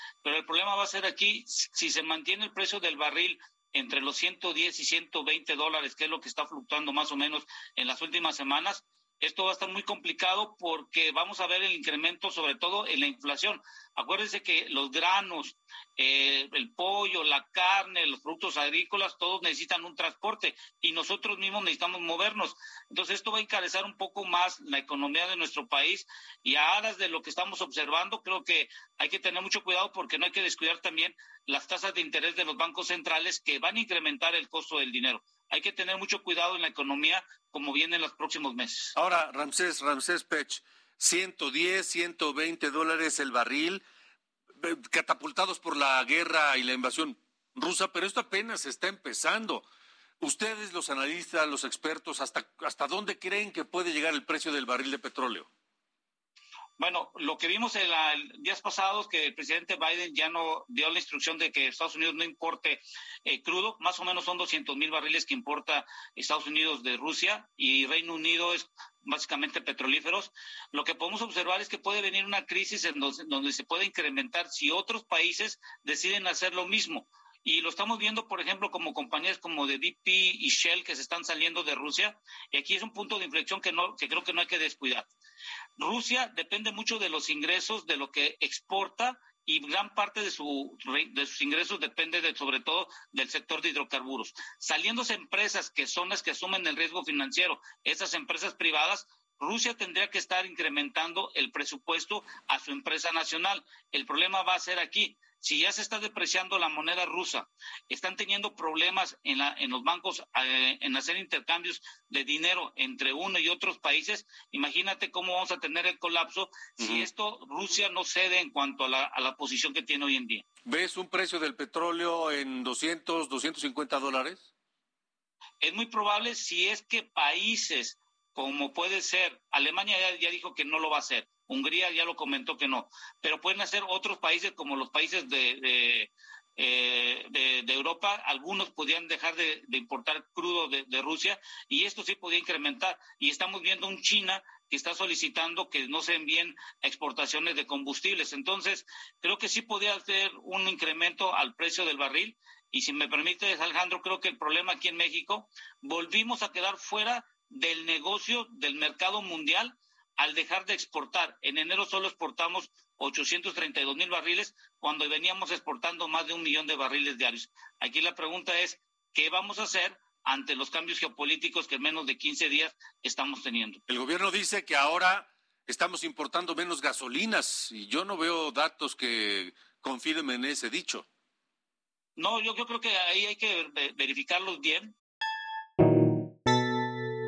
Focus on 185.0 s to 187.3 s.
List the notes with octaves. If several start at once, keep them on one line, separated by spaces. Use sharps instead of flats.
A5 G#6
A#2 D#3 E3 F#3
B2 A4 A6 B6